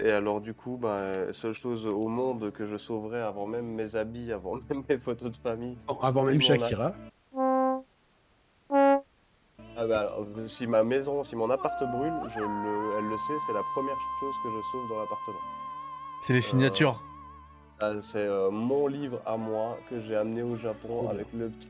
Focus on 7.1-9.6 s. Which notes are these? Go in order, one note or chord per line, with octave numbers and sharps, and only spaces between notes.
C4
C#4